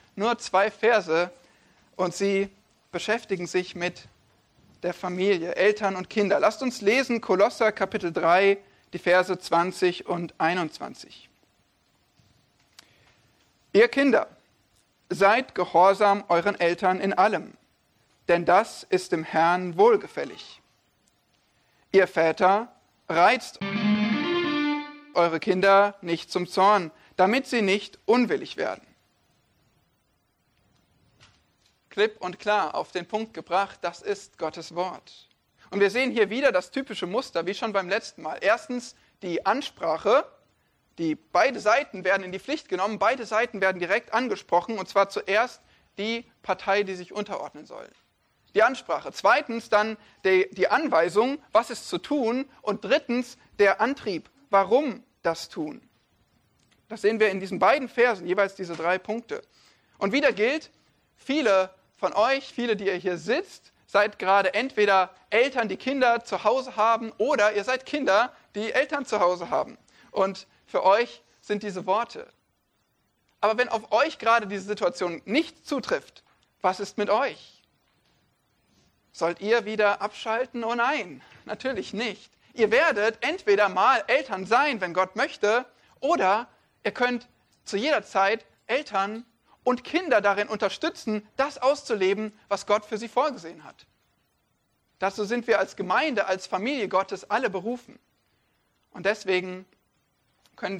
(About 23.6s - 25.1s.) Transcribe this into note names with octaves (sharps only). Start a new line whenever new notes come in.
G3
A#3
G#3
G#3
A#3
D4
F4
F4
D4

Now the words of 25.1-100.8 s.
eure Kinder nicht zum Zorn, damit sie nicht unwillig werden. Klipp und klar auf den Punkt gebracht, das ist Gottes Wort. Und wir sehen hier wieder das typische Muster, wie schon beim letzten Mal. Erstens die Ansprache, die beide Seiten werden in die Pflicht genommen, beide Seiten werden direkt angesprochen, und zwar zuerst die Partei, die sich unterordnen soll. Die Ansprache. Zweitens dann die, die Anweisung, was ist zu tun. Und drittens der Antrieb, warum das tun. Das sehen wir in diesen beiden Versen, jeweils diese drei Punkte. Und wieder gilt, viele von euch, viele, die ihr hier sitzt, seid gerade entweder Eltern, die Kinder zu Hause haben, oder ihr seid Kinder, die Eltern zu Hause haben. Und für euch sind diese Worte. Aber wenn auf euch gerade diese Situation nicht zutrifft, was ist mit euch? Sollt ihr wieder abschalten? Oh nein, natürlich nicht. Ihr werdet entweder mal Eltern sein, wenn Gott möchte, oder ihr könnt zu jeder Zeit Eltern und Kinder darin unterstützen, das auszuleben, was Gott für sie vorgesehen hat. Dazu sind wir als Gemeinde, als Familie Gottes alle berufen. Und deswegen können